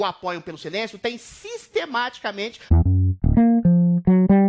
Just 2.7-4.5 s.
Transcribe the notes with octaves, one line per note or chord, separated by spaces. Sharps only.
E2
F#2
D1
A#3
F3
F#3
G3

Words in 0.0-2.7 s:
apoiam pelo silêncio, tem sistematicamente